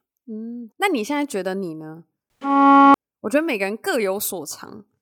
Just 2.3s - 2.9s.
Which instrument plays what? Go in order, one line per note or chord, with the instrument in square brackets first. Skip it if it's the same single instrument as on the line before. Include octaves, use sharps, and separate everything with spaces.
[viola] C#4